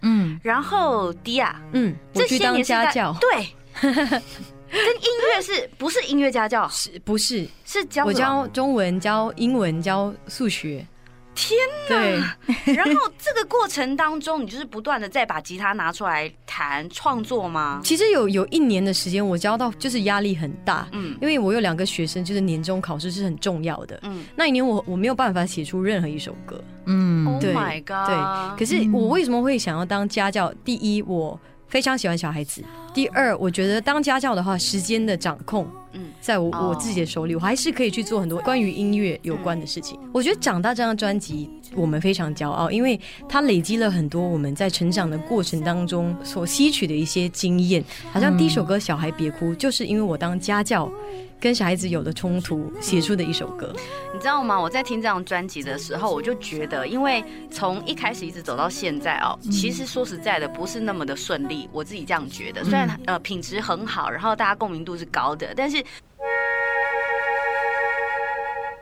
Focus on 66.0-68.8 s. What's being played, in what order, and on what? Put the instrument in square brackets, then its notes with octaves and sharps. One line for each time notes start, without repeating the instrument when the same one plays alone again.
[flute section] A#4 C#5 G#5